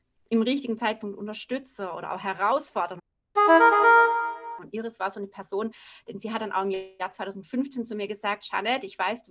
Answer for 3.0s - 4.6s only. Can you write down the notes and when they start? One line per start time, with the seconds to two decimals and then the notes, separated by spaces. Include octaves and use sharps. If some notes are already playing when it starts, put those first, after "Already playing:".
3.36 G#4
3.48 E4
3.60 A#4
3.71 G#4
3.83 A#4